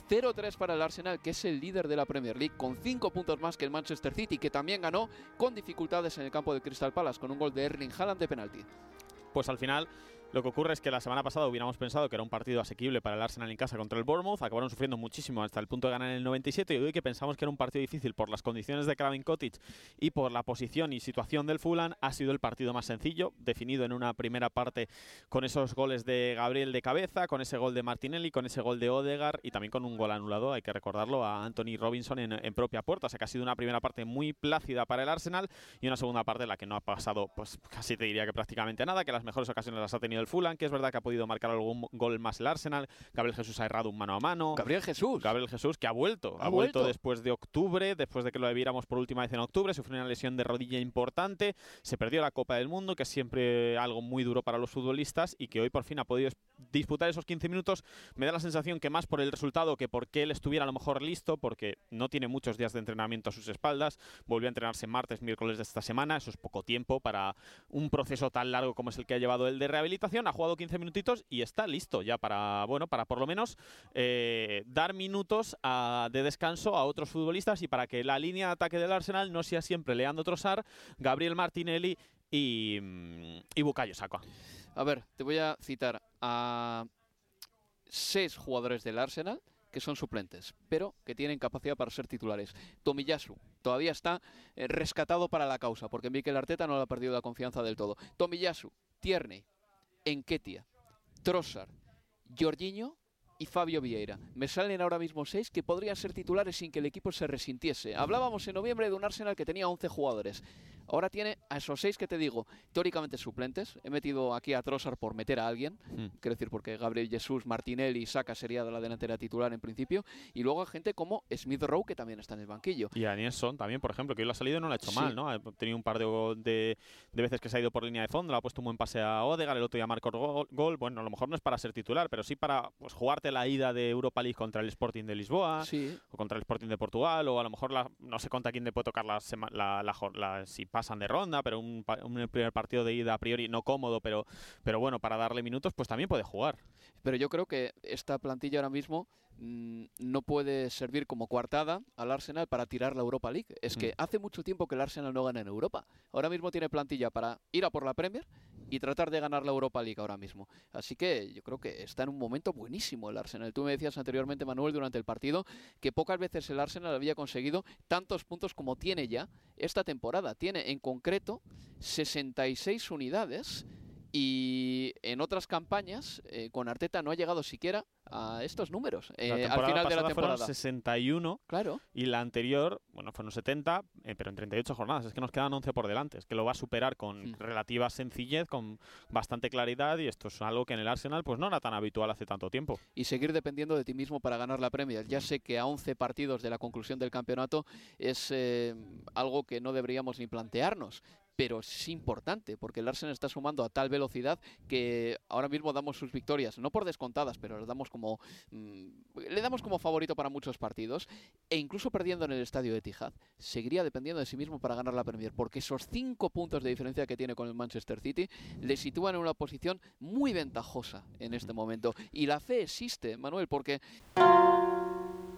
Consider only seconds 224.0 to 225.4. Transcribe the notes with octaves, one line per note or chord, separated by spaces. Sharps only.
F#3 F4